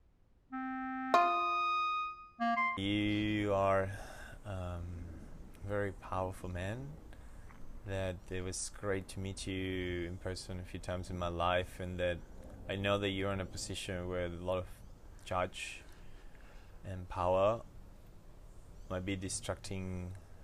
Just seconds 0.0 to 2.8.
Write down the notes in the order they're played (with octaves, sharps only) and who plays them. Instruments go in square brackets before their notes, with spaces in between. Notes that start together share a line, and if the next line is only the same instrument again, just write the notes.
[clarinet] C4
[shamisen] F4 [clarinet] D#6
[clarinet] A#3
C6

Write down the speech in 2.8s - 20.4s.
you are um, a very powerful man. That it was great to meet you in person a few times in my life, and that I know that you're in a position where a lot of judge and power might be distracting